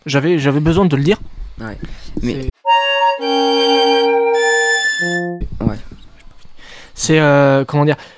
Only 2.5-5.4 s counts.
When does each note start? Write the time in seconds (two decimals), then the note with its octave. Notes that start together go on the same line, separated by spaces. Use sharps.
2.66 C#5 A#5
3.21 C#4 A#4 G5 G6
4.36 A6
5.00 F3